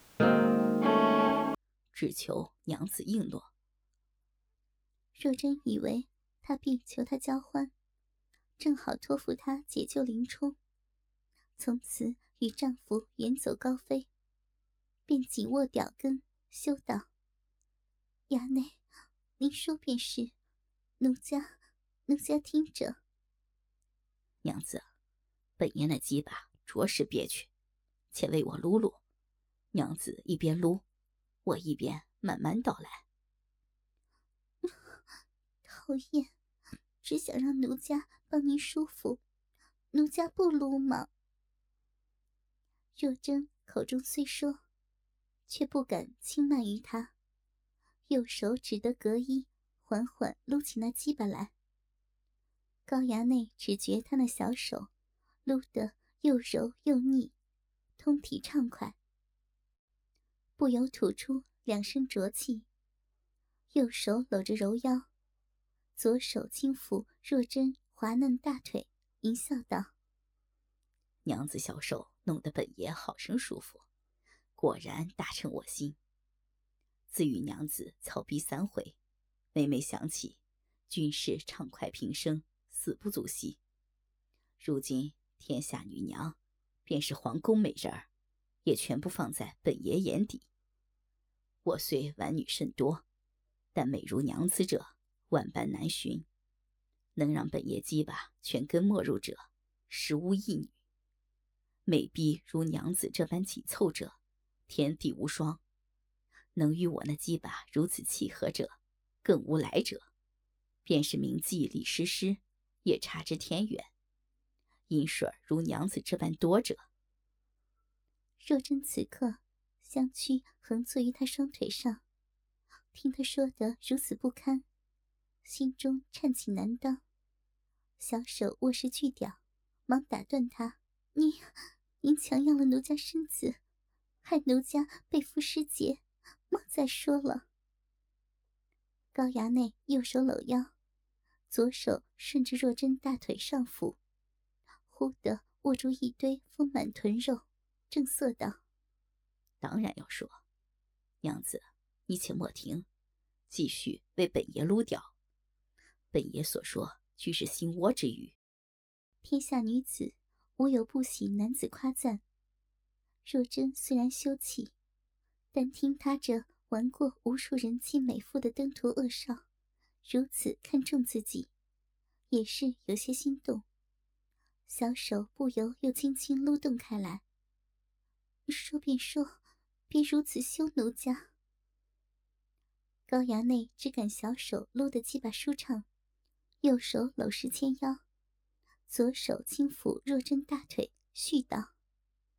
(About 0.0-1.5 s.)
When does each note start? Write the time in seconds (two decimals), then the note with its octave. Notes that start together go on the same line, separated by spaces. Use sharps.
0.20 D#3 F#3 G#3 A#3 C4
0.82 A3 C#4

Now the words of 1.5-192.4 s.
只求娘子应诺。”若真以为他必求他交欢，正好托付他解救林冲，从此与丈夫远走高飞。便紧握屌根，羞道：“衙内，您说便是，奴家，奴家听着。”娘子，本爷那鸡巴着实憋屈，且为我撸撸。娘子一边撸，我一边慢慢道来。讨厌，只想让奴家帮您舒服，奴家不撸吗？若真口中虽说。却不敢轻慢于他，右手只得隔衣，缓缓撸起那鸡巴来。高衙内只觉他那小手撸得又柔又腻，通体畅快，不由吐出两声浊气。右手搂着柔腰，左手轻抚若真滑嫩大腿，淫笑道：“娘子小手弄得本爷好生舒服。”果然大称我心。自与娘子操逼三回，每每想起，均是畅快平生，死不足惜。如今天下女娘，便是皇宫美人，也全部放在本爷眼底。我虽玩女甚多，但美如娘子者，万般难寻。能让本爷鸡巴全根没入者，实无一女。美婢如娘子这般紧凑者。天地无双，能与我那鸡巴如此契合者，更无来者。便是名妓李师师，也差之天远。阴水如娘子这般多者，若真此刻香躯横坐于他双腿上，听他说得如此不堪，心中颤起难当，小手握实巨屌，忙打断他：“你，您强要了奴家身子，害奴家背负失节，莫再说了。”高衙内右手搂腰，左手顺着若真大腿上腹，忽地握住一堆丰满臀肉，正色道：“当然要说，娘子，你且莫停，继续为本爷撸掉。本爷所说俱是心窝之语。天下女子无有不喜男子夸赞。若真虽然羞气，但听他这……”玩过无数人妻美妇的登徒恶少，如此看重自己，也是有些心动。小手不由又轻轻撸动开来。说便说，别如此羞奴家。高衙内只感小手撸得鸡巴舒畅，右手搂实纤腰，左手轻抚若真大腿，絮道